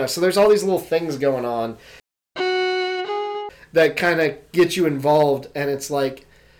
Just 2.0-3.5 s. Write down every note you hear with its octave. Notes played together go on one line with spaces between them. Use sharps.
F#4
G#4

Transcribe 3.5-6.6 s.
that kind of get you involved, and it's like